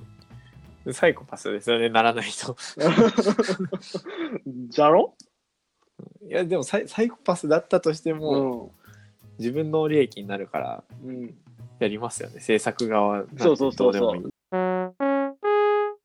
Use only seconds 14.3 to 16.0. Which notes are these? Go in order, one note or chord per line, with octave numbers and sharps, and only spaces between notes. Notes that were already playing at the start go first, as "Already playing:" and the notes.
F#3
C#4
G#4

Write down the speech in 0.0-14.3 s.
サイコパスですよね、ならないと。じゃろ？いや、でもサイサイコパスだったとしても、自分の利益になるからうん。うん。やりますよね、制作側そうそうそうそう。